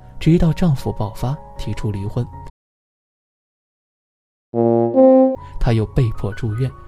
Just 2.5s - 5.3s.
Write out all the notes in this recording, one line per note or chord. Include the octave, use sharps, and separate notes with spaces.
A#2
C4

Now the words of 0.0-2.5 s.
直到丈夫爆发提出离婚，